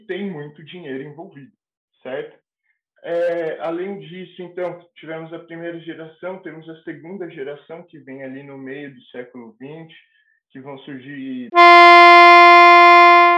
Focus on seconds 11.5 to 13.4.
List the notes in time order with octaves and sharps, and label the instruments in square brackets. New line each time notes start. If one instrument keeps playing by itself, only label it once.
[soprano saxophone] F4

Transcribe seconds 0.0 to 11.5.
tem muito dinheiro envolvido, certo? É, além disso, então, tivemos a primeira geração, temos a segunda geração que vem ali no meio do século XX, que vão surgir